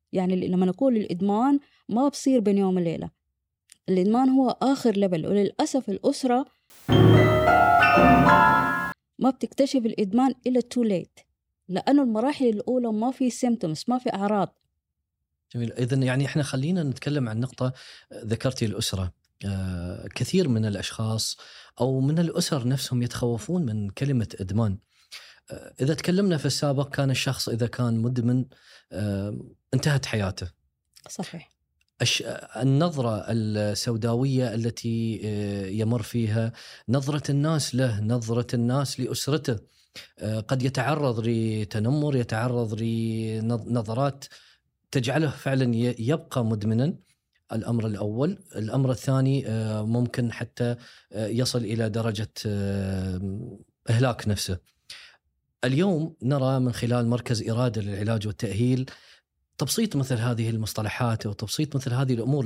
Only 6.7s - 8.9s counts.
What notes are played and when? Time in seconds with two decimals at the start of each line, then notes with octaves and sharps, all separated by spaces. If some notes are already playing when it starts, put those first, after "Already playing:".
6.89 D1 D#2 F#3 C#4 G7
7.13 D#5 E6 B6
7.47 F5 F#5 G#5 E6 F6
7.79 F5 D#6 F#6 A6 D7 E7
7.95 C#2 C3 F3 B3 D5
8.25 A5 B5 C6 E6 F6 G#6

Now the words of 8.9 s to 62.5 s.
ما بتكتشف الإدمان إلا too late لأنه المراحل الأولى ما في symptoms ما في أعراض. جميل. إذا يعني إحنا خلينا نتكلم عن نقطة ذكرتي الأسرة. آه كثير من الأشخاص أو من الأسر نفسهم يتخوفون من كلمة إدمان. آه إذا تكلمنا في السابق كان الشخص إذا كان مدمن آه انتهت حياته. صحيح. النظرة السوداوية التي آه، يمر فيها نظرة الناس له نظرة الناس لأسرته قد يتعرض لتنمر يتعرض لنظرات تجعله فعلا يبقى مدمنا. الأمر الأول، الأمر الثاني ممكن حتى يصل إلى درجة إهلاك نفسه. اليوم نرى من خلال مركز إرادة للعلاج والتأهيل تبسيط مثل هذه المصطلحات أو تبسيط مثل هذه الأمور.